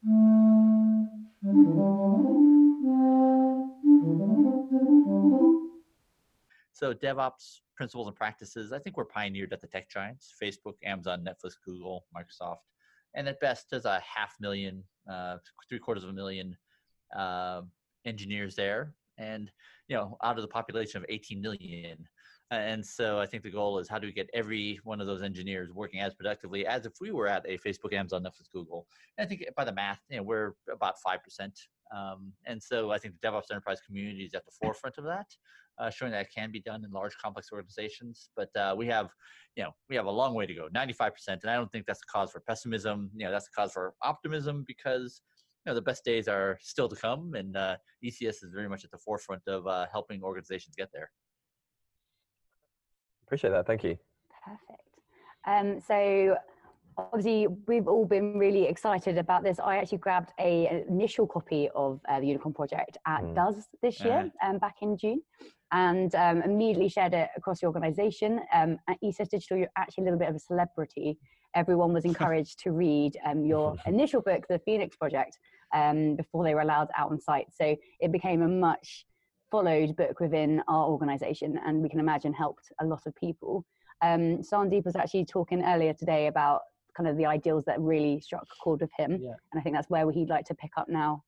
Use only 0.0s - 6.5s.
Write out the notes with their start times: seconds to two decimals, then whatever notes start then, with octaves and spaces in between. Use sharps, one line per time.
0.03 A3
1.42 G3
1.53 D4
1.64 E3
1.75 G3
1.93 G3
2.11 A3
2.17 D4
2.22 C4
2.29 E4
2.34 D4
2.80 C4
3.83 D4
4.00 E3
4.18 G3
4.26 A3
4.35 D4
4.43 C4
4.70 C4
4.81 C4
4.87 D4
5.04 G3
5.22 D4
5.30 C4
5.39 E4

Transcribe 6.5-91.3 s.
so, DevOps principles and practices. I think we're pioneered at the tech giants: Facebook, Amazon, Netflix, Google, Microsoft, and at best, there's a half million, uh, three quarters of a million uh, engineers there, and you know, out of the population of 18 million and so I think the goal is how do we get every one of those engineers working as productively as if we were at a Facebook, Amazon, Netflix, Google. And I think by the math, you know, we're about five percent. Um, and so I think the DevOps enterprise community is at the forefront of that, uh, showing that it can be done in large, complex organizations. But uh, we have, you know, we have a long way to go, 95%. And I don't think that's a cause for pessimism. You know, that's a cause for optimism because you know the best days are still to come, and uh, ECS is very much at the forefront of uh, helping organizations get there. Appreciate that. Thank you. Perfect. Um, so obviously we've all been really excited about this. I actually grabbed a, an initial copy of uh, the Unicorn Project at mm. DUS this year, uh-huh. um, back in June, and um, immediately shared it across the organisation. Um, at ECS Digital, you're actually a little bit of a celebrity. Everyone was encouraged to read um, your initial book, The Phoenix Project, um, before they were allowed out on site. So it became a much followed book within our organization and we can imagine helped a lot of people. Um, Sandeep was actually talking earlier today about kind of the ideals that really struck a chord with him. Yeah. And I think that's where he'd like to pick up now.